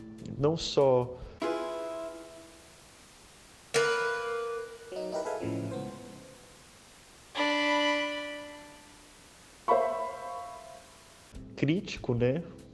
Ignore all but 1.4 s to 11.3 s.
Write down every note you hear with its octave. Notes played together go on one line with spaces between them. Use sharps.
E4 F4 G#4 B4
A#3 B4
F#3 D#4
D#4 E4 G4 A#4 B4
G#4 A4 B4 E5 F5 G#5
A1 C#3 E3 F3
C#2 B3 C5
D4 B5
C5 E5 F5 B5 C#6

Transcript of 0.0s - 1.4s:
não só